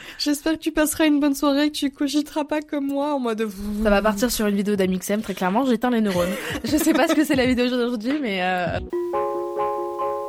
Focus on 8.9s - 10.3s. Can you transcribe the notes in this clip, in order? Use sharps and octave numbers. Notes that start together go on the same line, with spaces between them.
F4
G#4 C#5 G#5 C6
F4
G#4 C#5 G#5 C6
F4
G#4 C#5 G#5 C6